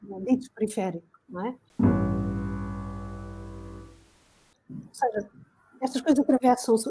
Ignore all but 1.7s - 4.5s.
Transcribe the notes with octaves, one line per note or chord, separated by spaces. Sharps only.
A1 G2